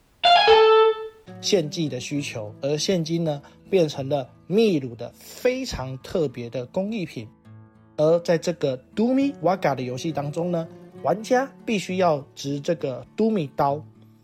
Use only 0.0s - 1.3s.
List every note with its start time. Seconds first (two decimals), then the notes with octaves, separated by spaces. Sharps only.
0.25 F5
0.36 G#5
0.47 A4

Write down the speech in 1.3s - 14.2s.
献祭的需求，而现今呢变成了秘鲁的非常特别的工艺品。而在这个都米瓦嘎的游戏当中呢，玩家必须要执这个都米刀。